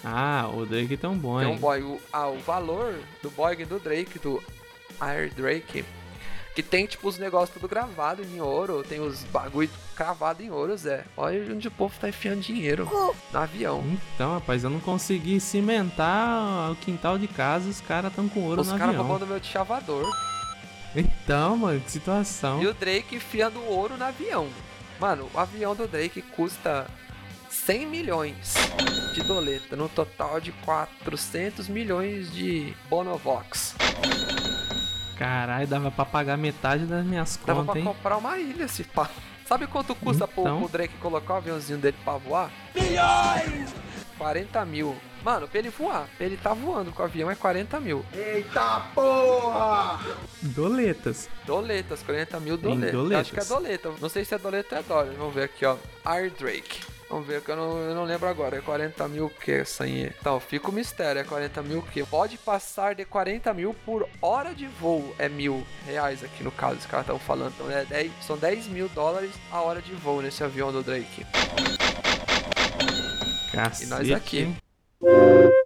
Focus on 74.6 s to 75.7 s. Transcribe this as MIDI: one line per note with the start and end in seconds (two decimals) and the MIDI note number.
75.04 75.47 43
75.04 75.47 47
75.04 75.47 65
75.04 75.60 72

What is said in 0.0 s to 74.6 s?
Ah, o Drake tem um bom, Tem um Boeing. Ah, o valor do Boeing do Drake, do Air Drake, que tem tipo os negócios tudo gravado em ouro, tem os bagulho cravado em ouro, Zé. Olha onde o povo tá enfiando dinheiro no avião. Então, rapaz, eu não consegui cimentar o quintal de casa, os caras tão com ouro Os no caras avião. roubando meu chavador. Então, mano, que situação. E o Drake enfiando ouro no avião. Mano, o avião do Drake custa 100 milhões de doleta, no total de 400 milhões de Bonovox. Caralho, dava pra pagar metade das minhas Dava contas, pra hein? comprar uma ilha, se pá. Sabe quanto custa pro, Então. pro Drake colocar o aviãozinho dele pra voar? Milhões! 40 mil. Mano, pra ele voar, pra ele tá voando com o avião é 40 mil. Eita porra! Doletas. Doletas, 40 mil doletas. Eu doletas. Acho que é doleta. Não sei se é doleta ou é dólar. Vamos ver aqui, ó. Air Drake. Vamos ver que eu não, eu não lembro agora. É 40 mil o que aí? Então, fica o mistério. É 40 mil o que? Pode passar de 40 mil por hora de voo. É mil reais aqui no caso. Os caras estão falando. Então, é 10, são 10 mil dólares a hora de voo nesse avião do Drake. Cacete. E nós aqui.